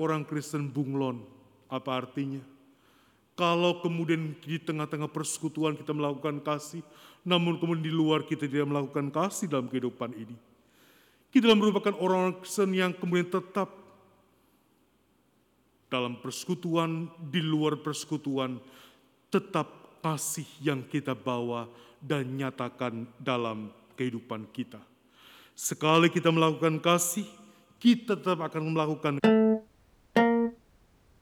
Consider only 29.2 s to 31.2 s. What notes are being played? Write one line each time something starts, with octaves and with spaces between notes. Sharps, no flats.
A3
A#3